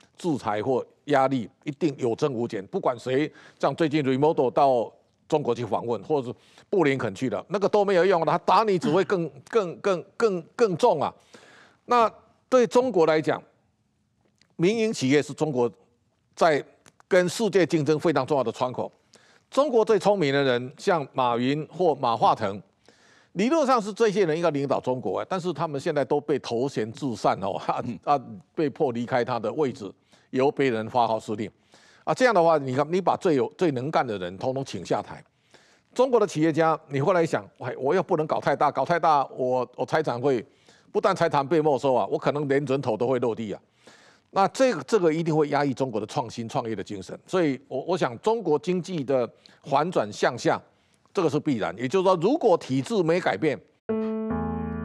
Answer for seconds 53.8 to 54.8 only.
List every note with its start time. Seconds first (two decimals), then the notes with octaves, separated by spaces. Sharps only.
53.89 A3
54.30 E2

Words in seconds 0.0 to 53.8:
制裁或压力一定有增无减。不管谁，像最近 Raimondo 到。中国去访问，或者是布林肯去的，那个都没有用，他打你只会更 更更更更重啊！那对中国来讲，民营企业是中国在跟世界竞争非常重要的窗口。中国最聪明的人，像马云或马化腾，理论上是这些人应该领导中国，但是他们现在都被投闲置散哦，啊啊，被迫离开他的位置，由别人发号施令。啊，这样的话，你看，你把最有最能干的人统统请下台，中国的企业家，你后来想，哎，我又不能搞太大，搞太大，我我财产会不但财产被没收啊，我可能连人头都会落地啊。那这个这个一定会压抑中国的创新创业的精神，所以我我想，中国经济的反转向下，这个是必然。也就是说，如果体制没改变，